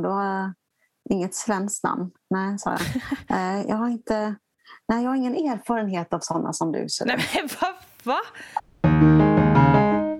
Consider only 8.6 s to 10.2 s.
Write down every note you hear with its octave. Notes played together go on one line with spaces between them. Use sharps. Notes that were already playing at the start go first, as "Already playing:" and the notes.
D#2
D#3
G#3
D#2
C#3
G#3
D#4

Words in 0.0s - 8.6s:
Du har inget svenskt namn? Nej, sa jag. "Eh, jag har inte, nej, jag har ingen erfarenhet av sådana som du. Så Nej men vad? Va?